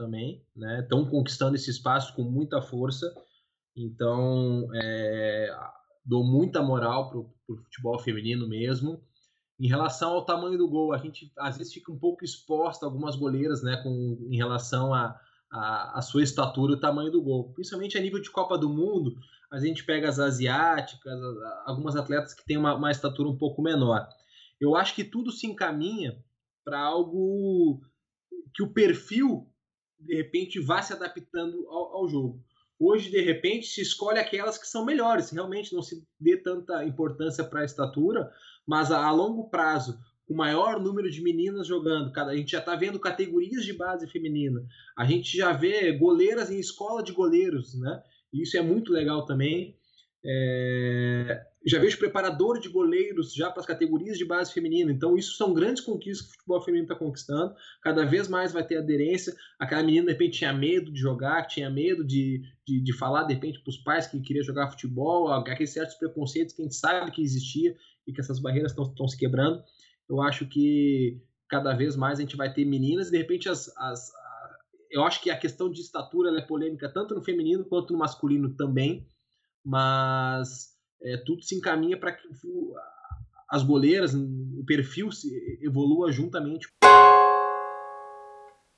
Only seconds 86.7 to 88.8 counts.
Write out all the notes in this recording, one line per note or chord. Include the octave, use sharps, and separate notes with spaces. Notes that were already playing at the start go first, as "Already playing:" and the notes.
G#4 C5 C#5 F#5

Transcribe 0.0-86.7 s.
também, né? Estão conquistando esse espaço com muita força. Então, é, dou muita moral para o futebol feminino mesmo. Em relação ao tamanho do gol, a gente às vezes fica um pouco exposta algumas goleiras, né, com, em relação a, a, a, sua estatura e o tamanho do gol. Principalmente a nível de Copa do Mundo, a gente pega as asiáticas, algumas atletas que têm uma, uma estatura um pouco menor. Eu acho que tudo se encaminha para algo que o perfil, de repente, vá se adaptando ao, ao jogo. Hoje, de repente, se escolhe aquelas que são melhores, realmente não se dê tanta importância para a estatura, mas a, a, longo prazo, o maior número de meninas jogando, cada, a gente já está vendo categorias de base feminina, a gente já vê goleiras em escola de goleiros, né? Isso é muito legal também. É, já vejo preparador de goleiros já para as categorias de base feminina. Então, isso são grandes conquistas que o futebol feminino está conquistando. Cada vez mais vai ter aderência. Aquela menina, de repente, tinha medo de jogar, tinha medo de, de, de falar, de repente, para os pais que queria jogar futebol, aqueles certos preconceitos que a gente sabe que existia e que essas barreiras estão se quebrando. Eu acho que cada vez mais a gente vai ter meninas e, de repente, as, as eu acho que a questão de estatura é polêmica tanto no feminino quanto no masculino também mas é, tudo se encaminha para que as goleiras, o perfil se evolua juntamente